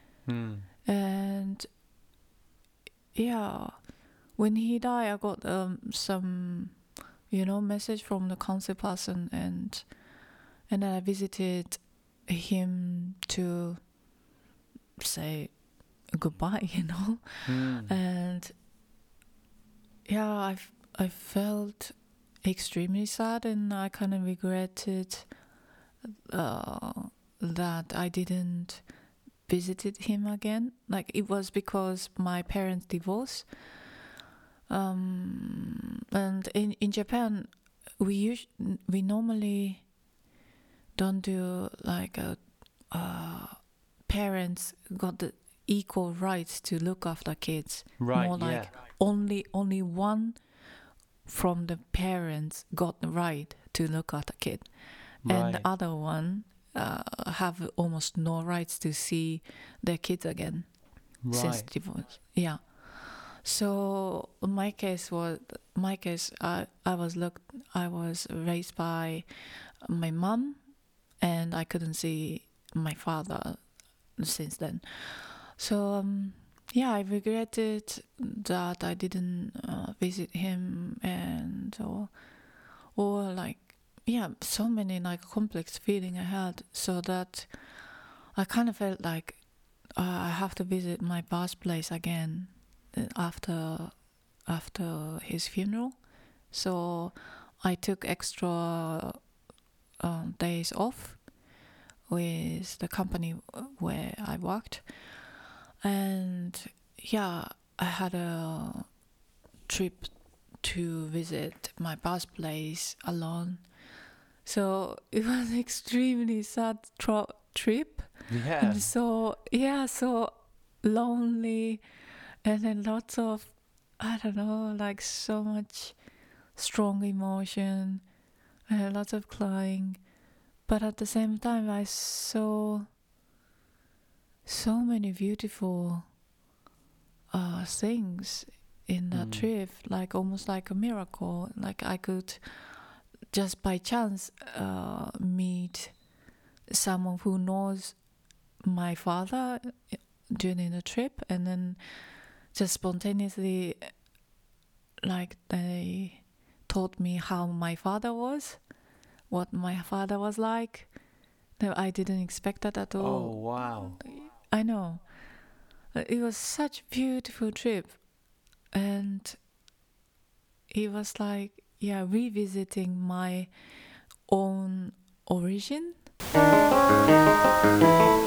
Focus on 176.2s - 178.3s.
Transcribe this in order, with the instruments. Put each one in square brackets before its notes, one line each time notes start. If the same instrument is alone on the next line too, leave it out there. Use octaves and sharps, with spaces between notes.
[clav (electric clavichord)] D#3 [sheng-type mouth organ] D4
[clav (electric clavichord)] G#3
[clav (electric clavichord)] C4 [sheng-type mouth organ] C#4
[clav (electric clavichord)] G#2
[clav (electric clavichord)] D#3 [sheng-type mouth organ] D#4
[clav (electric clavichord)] G#3
C4
G#2
[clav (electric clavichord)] E3 [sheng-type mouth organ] E4
[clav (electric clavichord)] A3